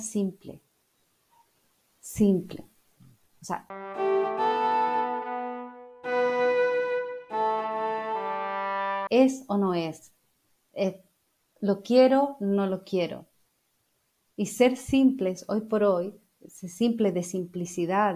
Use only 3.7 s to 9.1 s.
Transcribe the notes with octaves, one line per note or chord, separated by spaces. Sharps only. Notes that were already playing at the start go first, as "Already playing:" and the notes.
Already playing: G3
A3 G4
B3 A4
B3
B3 B4
A3 A4
A4
G3